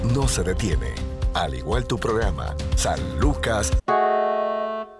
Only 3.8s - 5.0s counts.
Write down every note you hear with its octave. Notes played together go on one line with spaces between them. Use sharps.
A3 F#4 G#4 D#5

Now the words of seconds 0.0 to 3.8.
no se detiene, al igual tu programa, San Lucas